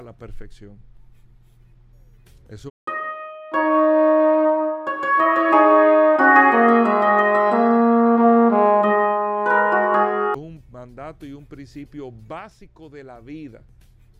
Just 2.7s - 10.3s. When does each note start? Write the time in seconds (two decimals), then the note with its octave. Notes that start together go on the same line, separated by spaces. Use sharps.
2.87 D#5
3.54 D#4 C#5
4.87 C#5
5.03 C#5
5.19 E4 D#5
5.36 C#5
5.52 D#4 G#4
6.18 C#4 F#4
6.36 G#4
6.52 A#3 D#5
6.68 E5
6.85 G#3 E5
7.02 D#5
7.18 D#5
7.35 E5
7.51 A#3 E5
8.18 A#3
8.51 G#3
8.83 G#3 D#5
9.46 A#4 B4
9.72 F#4
9.94 G#4